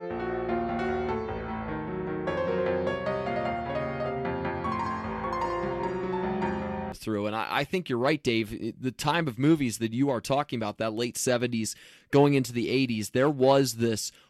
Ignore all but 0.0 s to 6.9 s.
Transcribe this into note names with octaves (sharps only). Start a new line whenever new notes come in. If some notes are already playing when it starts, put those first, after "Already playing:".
Already playing: F3 A4
A#1
F#4
A#1
D#2 F4
D#2
F#4
D#2
A2 A4
A1
A2
D#3
F#3
D#3
F2 C#5
C5
F#3 A#4
C5
F2
C2 C#5
C2 D#5
A#2 F5
D#5
D#2 F5
C#3 C#5
D#5
D#2
D#5
C3 F5
F2
F2
A2 C#6
C6
A#5
A2 C6
A1
F3 C#6
C6
F3 A#5
C6
C2
F#3 A#5
F#3
A5
C#2
F2 A#5
F2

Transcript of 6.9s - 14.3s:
through. And I, I think you're right, Dave. The time of movies that you are talking about, that late '70s going into the '80s, there was this